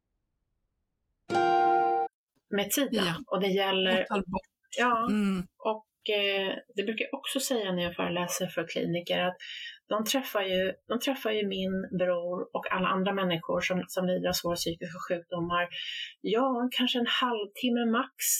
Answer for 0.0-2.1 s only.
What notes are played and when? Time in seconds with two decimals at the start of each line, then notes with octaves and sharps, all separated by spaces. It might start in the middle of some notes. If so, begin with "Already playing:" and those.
1.30 F4 A#4 G5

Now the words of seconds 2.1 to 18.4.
med tiden. Ja. Och det gäller Ja, mm. och eh, det brukar jag också säga när jag föreläser för kliniker att de träffar ju, de träffar ju min bror och alla andra människor som, som lider av svåra psykiska sjukdomar, ja, kanske en halvtimme max